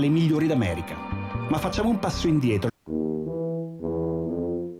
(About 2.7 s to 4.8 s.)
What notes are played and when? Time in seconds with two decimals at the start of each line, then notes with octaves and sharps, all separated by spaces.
2.87 D#2
3.26 E3
3.81 E2
4.29 F2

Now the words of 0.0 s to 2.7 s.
le migliori d'America. Ma facciamo un passo indietro